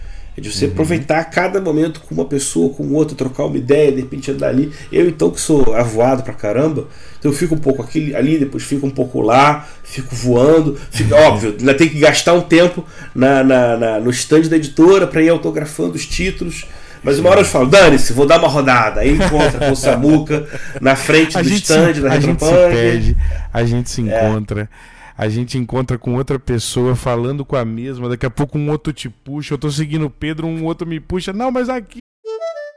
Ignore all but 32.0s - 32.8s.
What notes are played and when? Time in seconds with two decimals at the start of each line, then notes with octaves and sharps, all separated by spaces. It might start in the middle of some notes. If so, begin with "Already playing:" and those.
32.25 A4
32.40 E5
32.55 D5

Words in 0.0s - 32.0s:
É de você uhum. aproveitar cada momento com uma pessoa, com outra, trocar uma ideia, de repente andar ali. Eu, então, que sou avoado pra caramba, então eu fico um pouco aqui, ali, depois fico um pouco lá, fico voando. Fico. Óbvio, ainda tem que gastar um tempo na, na, na no stand da editora para ir autografando os títulos. Mas uma hora eu falo, dane-se, vou dar uma rodada. Aí encontra com o Samuca na frente a do stand se, da A gente se perde, a gente se é. encontra. É a gente encontra com outra pessoa falando com a mesma, daqui a pouco um outro te puxa, eu tô seguindo o Pedro, um outro me puxa, não, mas aqui